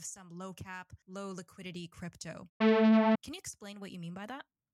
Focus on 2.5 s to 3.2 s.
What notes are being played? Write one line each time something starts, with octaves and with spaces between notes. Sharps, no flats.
A3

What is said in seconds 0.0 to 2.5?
some low cap, low liquidity crypto.